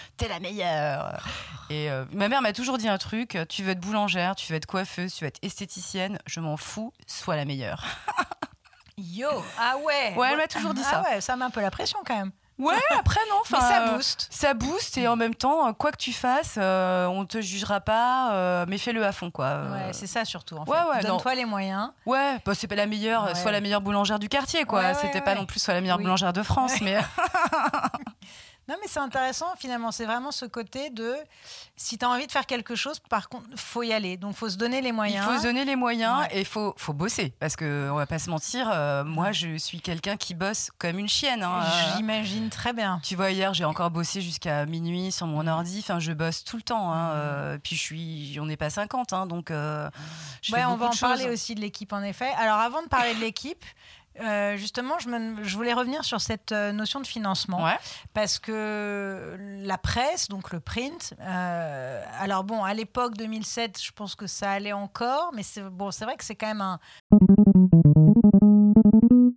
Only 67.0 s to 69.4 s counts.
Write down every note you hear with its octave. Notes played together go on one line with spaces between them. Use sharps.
G#3
F#3
G3
G#3
G3
F#3
E3
D3
D#3
G#3
A#3
G#3
G3
G#3
A3
G#3
A3
A#3
B3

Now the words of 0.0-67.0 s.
t'es la meilleure. Et ma mère m'a toujours dit un truc tu veux être boulangère, tu veux être coiffeuse, tu veux être esthéticienne, je m'en fous, sois la meilleure. Yo, ah ouais. Ouais, elle m'a toujours dit ah ça. ouais, ça met un peu la pression quand même. Ouais, après non, mais ça booste. ça booste et en même temps, quoi que tu fasses, euh, on te jugera pas, euh, mais fais-le à fond quoi. Ouais, c'est ça surtout. En fait. Donne-toi les moyens. Ouais, bah, c'est pas la meilleure, soit la meilleure boulangère du quartier quoi. C'était pas non plus soit la meilleure boulangère de France, mais. Non, mais c'est intéressant finalement. C'est vraiment ce côté de si tu as envie de faire quelque chose, par contre, faut y aller. Donc, faut se donner les moyens. Il faut se donner les moyens et il faut, faut bosser. Parce qu'on va pas se mentir, euh, moi, je suis quelqu'un qui bosse comme une chienne. Hein. J'imagine très bien. Tu vois, hier, j'ai encore bossé jusqu'à minuit sur mon ordi. Enfin, je bosse tout le temps. Hein. Euh, puis, je suis, on n'est pas 50. Hein, donc, euh, ouais, on va en parler aussi de l'équipe, en effet. Alors, avant de parler de l'équipe, euh, justement, je, je, voulais revenir sur cette euh, notion de financement. Parce que la presse, donc le print, euh, alors bon, à l'époque 2007, je pense que ça allait encore, mais c'est bon, vrai que c'est quand même un,